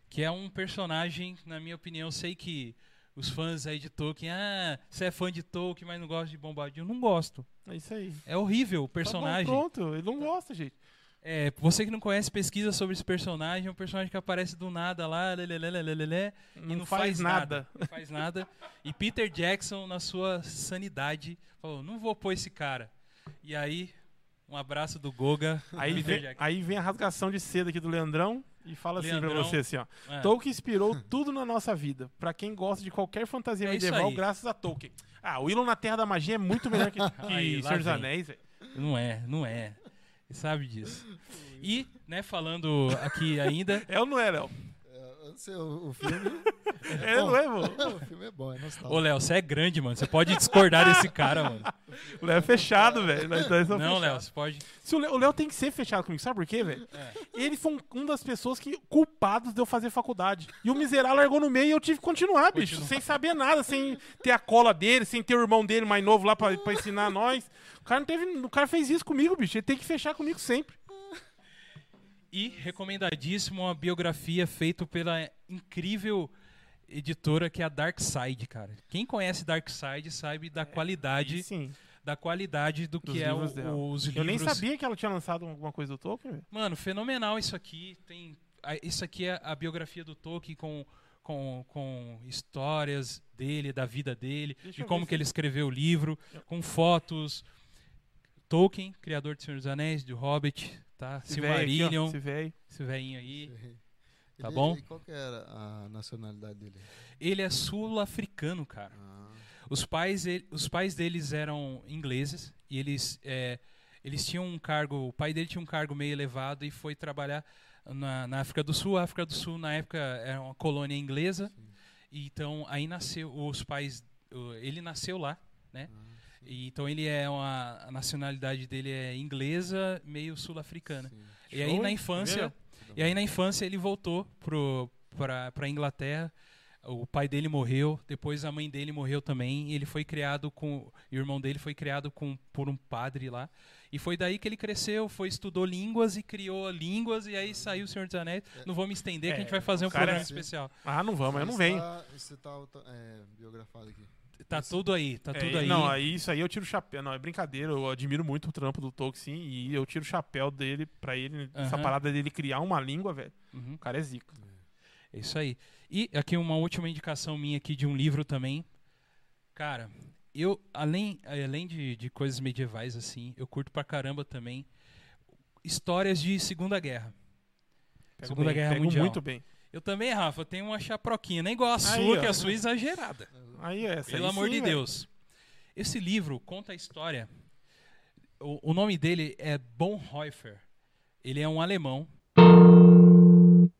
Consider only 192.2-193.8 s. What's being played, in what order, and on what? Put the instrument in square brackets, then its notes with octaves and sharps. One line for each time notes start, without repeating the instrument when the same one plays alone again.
[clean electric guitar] F3 A4 A#4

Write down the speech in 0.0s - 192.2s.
que é um personagem, na minha opinião, sei que os fãs aí de Tolkien, ah, você é fã de Tolkien, mas não gosta de Bombadil. Não gosto. É isso aí. É horrível o Tá personagem. bom, pronto, ele não gosta, gente. É, você que não conhece, pesquisa sobre esse personagem. É um personagem que aparece do nada lá, lelelelelelele, Não, e não faz, nada. Não faz nada. E Peter Jackson, na sua sanidade, falou: não vou pôr esse cara. E aí, um abraço do Goga. Aí vem, Jackson. aí vem a rasgação de seda aqui do Leandrão e fala assim pra Leandrão. você assim, ó. É. Tolkien inspirou tudo na nossa vida. Pra quem gosta de qualquer fantasia É medieval, graças a Tolkien. Ah, o Willow na Terra da Magia é muito melhor que, que Aí, Senhor dos. Anéis, velho. Não é, não é. Sabe disso. E, né, falando aqui ainda, É ou não é, Léo? É, o, o filme. É, não é, mano? o filme é bom, é ô nostálgico. Léo, você é grande, mano. Você pode discordar desse cara, mano. O Léo é fechado, velho. Nós dois somos Não, Léo, fechados. você pode. Se o Léo, o Léo tem que ser fechado comigo, sabe por quê, velho? É. Ele foi um, um das pessoas que culpados de eu fazer faculdade. E o miserável largou no meio e eu tive que continuar, bicho. Continua. Sem saber nada, sem ter a cola dele, sem ter o irmão dele mais novo lá pra, pra ensinar nós. O cara, não teve, o cara fez isso comigo, bicho. Ele tem que fechar comigo sempre. E recomendadíssimo uma biografia feita pela incrível editora que é a Dark Side, cara. Quem conhece Dark Side sabe da Aí qualidade, sim, da qualidade do dos que é o- os livros. Eu nem sabia que ela tinha lançado alguma coisa do Tolkien. Mano, fenomenal isso aqui. Tem isso aqui é a biografia do Tolkien com com, com histórias dele, da vida dele, Deixa de como que ele escreveu o livro, com fotos. Tolkien, criador de Senhor dos Anéis, de Hobbit, tá? Esse Silmarillion, Esse velho. esse velhinho aí. Tá Ele- bom? E qual que era a nacionalidade dele? Ele é sul-africano, cara. Ah, Os pais, ele- os pais deles eram ingleses e eles, é, eles tinham um cargo. O pai dele tinha um cargo meio elevado e foi trabalhar na, na África do Sul. A África do Sul, na época, era uma colônia inglesa. E então, aí nasceu. Os pais. Ele nasceu lá, né? ah, E, então, ele é uma. A nacionalidade dele é inglesa, meio sul-africana. E aí na infância, e aí na infância ele voltou pro para para Inglaterra. o pai dele morreu, depois a mãe dele morreu também, e ele foi criado com. E o irmão dele foi criado com, por um padre lá. E foi daí que ele cresceu, foi, estudou línguas e criou línguas, e aí saiu o Senhor dos Anéis. Não vou me estender, É, que a gente vai fazer o um cara programa é- especial. Ah, não vamos, eu não venho. tá- Isso tá auto- é, biografado aqui. Tá tudo aí, tá É, tudo aí. Não, aí isso aí eu tiro o chapéu. Não, é brincadeira. Eu admiro muito o trampo do Tolkien, sim, e eu tiro o chapéu dele pra ele. Essa Aham. parada dele criar uma língua, velho. Uhum. O cara é zica. É isso aí. E aqui uma última indicação minha aqui de um livro também. Cara, eu, além, além de, de coisas medievais assim, eu curto pra caramba também histórias de Segunda Guerra. Pego Segunda bem, Guerra Mundial. muito bem. Eu também, Rafa, tenho uma chaproquinha. Nem igual a sua, Aí, que a sua é exagerada. Aí é, essa Pelo aí amor sim, de. Deus. Esse livro conta a história. O, o nome dele é Bonhoeffer. Ele é um alemão.